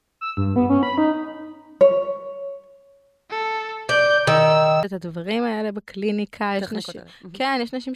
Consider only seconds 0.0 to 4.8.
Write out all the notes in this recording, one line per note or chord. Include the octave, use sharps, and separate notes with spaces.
E6
G2
B3
C#4
B5
D#4
C#5
A4
D5 G6
D#3 E6